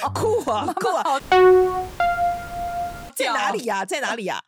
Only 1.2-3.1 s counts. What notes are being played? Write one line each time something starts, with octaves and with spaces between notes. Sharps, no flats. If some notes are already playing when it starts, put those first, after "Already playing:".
F#4
F5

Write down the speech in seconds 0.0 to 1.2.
酷啊酷啊！